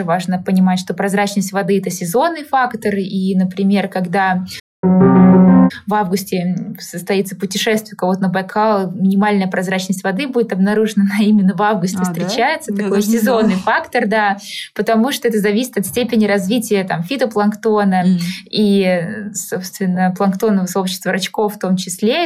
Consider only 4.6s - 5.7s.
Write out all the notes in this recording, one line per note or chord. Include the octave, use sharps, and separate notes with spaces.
F#3
C3
F#3
F#3
C4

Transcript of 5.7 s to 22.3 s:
в августе состоится путешествие кого-то на Байкал, минимальная прозрачность воды будет обнаружена именно в августе, а, встречается да? такой сезонный фактор, да, потому что это зависит от степени развития там, фитопланктона mm. и, собственно, планктонного сообщества рачков в том числе.